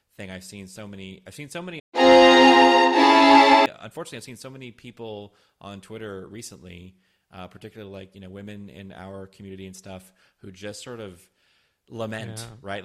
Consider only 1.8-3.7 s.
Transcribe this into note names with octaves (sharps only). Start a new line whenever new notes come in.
C4 F4 G#4 A#5
C#4 E4 G#4 A5